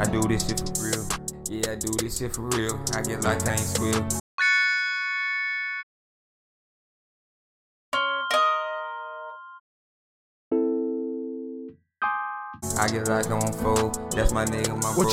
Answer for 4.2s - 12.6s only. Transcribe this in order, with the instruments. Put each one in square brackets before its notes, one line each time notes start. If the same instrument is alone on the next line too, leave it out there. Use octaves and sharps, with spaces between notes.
[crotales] C#6 F#6 A6 C#7
[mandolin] C#4 [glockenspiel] C6 F6 G7
[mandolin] A#4 D#5
[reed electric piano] C4 E4 A4
G#5 C6 D6 D#6 G6